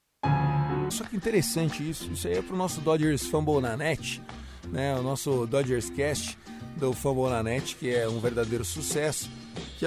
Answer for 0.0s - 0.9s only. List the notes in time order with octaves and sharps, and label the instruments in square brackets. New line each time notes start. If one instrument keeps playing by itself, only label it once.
[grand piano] D2 C#3 F3 G#5
D3 F#3